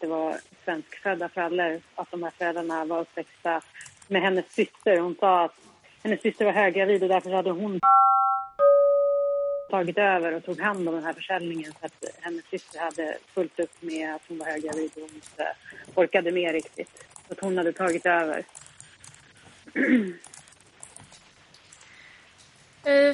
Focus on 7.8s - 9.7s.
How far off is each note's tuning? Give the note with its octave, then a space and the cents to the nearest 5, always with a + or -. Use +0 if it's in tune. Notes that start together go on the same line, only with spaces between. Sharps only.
G5 +0 C#6 +0 E6 +40
C#5 +40 D#6 +0